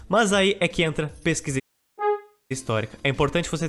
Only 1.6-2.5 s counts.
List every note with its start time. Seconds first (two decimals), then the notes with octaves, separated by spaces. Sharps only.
2.00 G#4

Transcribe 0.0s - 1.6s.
mas aí é que entra pesquisa